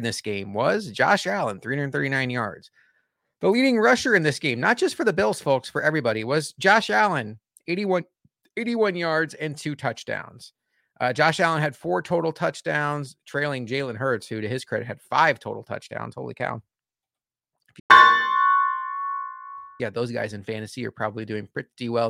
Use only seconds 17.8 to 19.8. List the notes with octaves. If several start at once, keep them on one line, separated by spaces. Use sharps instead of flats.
C6 C#6 F#6 A6